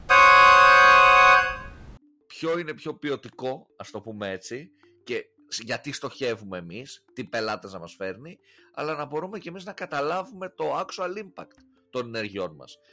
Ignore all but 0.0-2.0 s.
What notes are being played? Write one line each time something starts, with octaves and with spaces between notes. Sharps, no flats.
C5 C#5 F#5 D#6